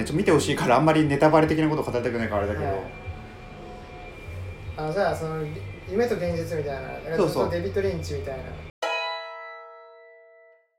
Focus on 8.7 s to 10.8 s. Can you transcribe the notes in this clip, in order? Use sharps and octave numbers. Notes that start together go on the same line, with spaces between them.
A#4 E5 G#5 B5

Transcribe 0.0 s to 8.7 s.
ちょっと見てほしいからあんまりネタバレ的なこと語りたくないからあれだけど、はい。あじゃあその夢と現実みたいな。だからそうそう。ずっとデビッド・リンチみたいな、